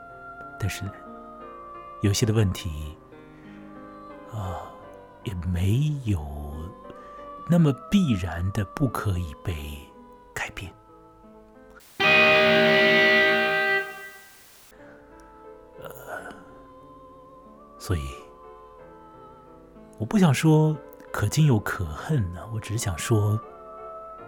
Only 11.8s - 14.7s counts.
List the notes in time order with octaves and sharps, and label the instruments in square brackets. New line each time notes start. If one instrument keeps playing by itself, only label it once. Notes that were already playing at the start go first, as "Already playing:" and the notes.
[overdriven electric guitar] G4 D#5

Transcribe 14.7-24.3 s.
呃，所以。我不想说可敬又可恨呢，我只是想说，